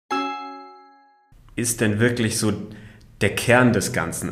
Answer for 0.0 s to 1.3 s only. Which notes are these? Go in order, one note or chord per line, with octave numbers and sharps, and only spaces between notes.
C#4 F#4 G#5 E6 C7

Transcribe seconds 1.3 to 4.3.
ist denn wirklich so der Kern des Ganzen?